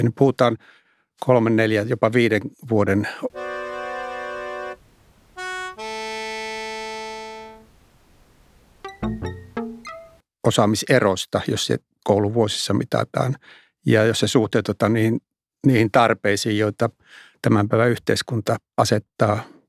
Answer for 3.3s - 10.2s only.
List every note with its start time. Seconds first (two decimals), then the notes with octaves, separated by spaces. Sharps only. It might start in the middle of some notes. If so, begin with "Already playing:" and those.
3.35 B3 F#4 C5 D5
5.37 F#4
5.79 A3
8.85 G4 B6
9.02 A1 A#2 F3 A3 F#4 A#6
9.22 F#2 B2 A4 A#6
9.57 A#3 G#4 A4
9.85 E5 D#6 C7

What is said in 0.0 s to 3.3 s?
niin puhutaan kolmen, neljän, jopa viiden vuoden